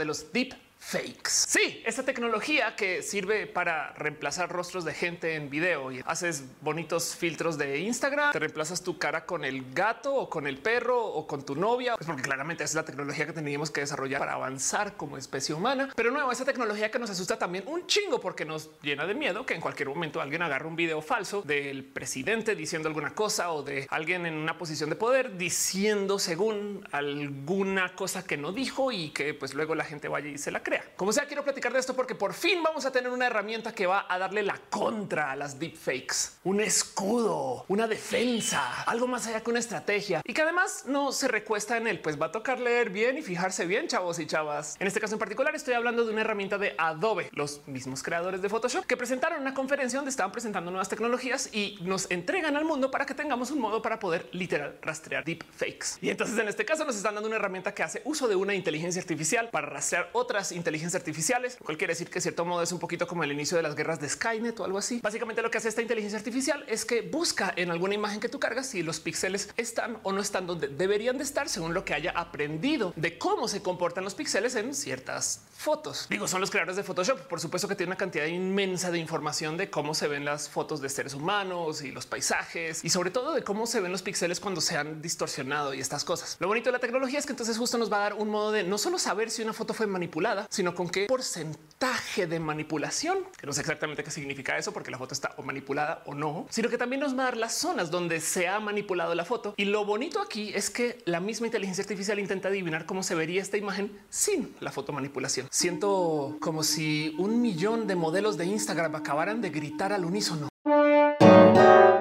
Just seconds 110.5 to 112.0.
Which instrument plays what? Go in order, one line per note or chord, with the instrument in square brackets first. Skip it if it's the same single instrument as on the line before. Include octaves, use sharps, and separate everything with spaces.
[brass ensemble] D4
[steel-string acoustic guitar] G#2 F#3 A3 [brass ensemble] D3 D#3 D#4
[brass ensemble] A2 G3 C#5 [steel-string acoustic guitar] F#4 G4 D#5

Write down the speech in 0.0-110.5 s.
los deep fakes. Sí, esta tecnología que sirve para reemplazar rostros de gente en video y haces bonitos filtros de Instagram, te reemplazas tu cara con el gato o con el perro o con tu novia, pues porque claramente es la tecnología que teníamos que desarrollar para avanzar como especie humana. Pero nuevo, esa tecnología que nos asusta también un chingo porque nos llena de miedo que en cualquier momento alguien agarre un video falso del presidente diciendo alguna cosa o de alguien en una posición de poder diciendo según alguna cosa que no dijo y que pues luego la gente vaya y se la crea. Como sea, quiero platicar de esto porque por fin vamos a tener una herramienta que va a darle la contra a las deepfakes, un escudo, una defensa, algo más allá que una estrategia y que además no se recuesta en él. Pues va a tocar leer bien y fijarse bien, chavos y chavas. En este caso en particular estoy hablando de una herramienta de Adobe, los mismos creadores de Photoshop que presentaron una conferencia donde estaban presentando nuevas tecnologías y nos entregan al mundo para que tengamos un modo para poder literal rastrear deepfakes. Y entonces en este caso nos están dando una herramienta que hace uso de una inteligencia artificial para rastrear otras inteligencias artificiales, lo cual quiere decir que de cierto modo es un poquito como el inicio de las guerras de Skynet o algo así. Básicamente lo que hace esta inteligencia artificial es que busca en alguna imagen que tú cargas si los píxeles están o no están donde deberían de estar según lo que haya aprendido de cómo se comportan los píxeles en ciertas fotos. Digo, son los creadores de Photoshop. Por supuesto que tiene una cantidad inmensa de información de cómo se ven las fotos de seres humanos y los paisajes y sobre todo de cómo se ven los píxeles cuando se han distorsionado y estas cosas. Lo bonito de la tecnología es que entonces justo nos va a dar un modo de no solo saber si una foto fue manipulada, sino con qué porcentaje de manipulación, que no sé exactamente qué significa eso porque la foto está o manipulada o no, sino que también nos va a dar las zonas donde se ha manipulado la foto. Y lo bonito aquí es que la misma inteligencia artificial intenta adivinar cómo se vería esta imagen sin la foto manipulación. Siento como si un millón de modelos de Instagram acabaran de gritar al unísono.